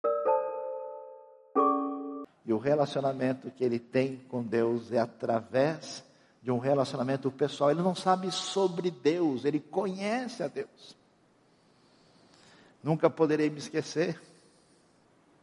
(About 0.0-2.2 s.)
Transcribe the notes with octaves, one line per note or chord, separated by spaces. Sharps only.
A#4 D5 E6
A4 C5 D5 A5
C#4 G#4 A4 D5 C#6 D6